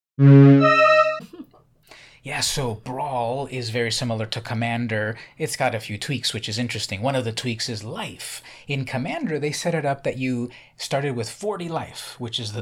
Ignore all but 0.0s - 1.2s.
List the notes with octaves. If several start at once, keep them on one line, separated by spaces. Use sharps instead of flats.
C#3
D#5 E6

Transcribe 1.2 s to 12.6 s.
Yeah, so Brawl is very similar to Commander. It's got a few tweaks, which is interesting. One of the tweaks is life. In Commander, they set it up that you started with 40 life, which is the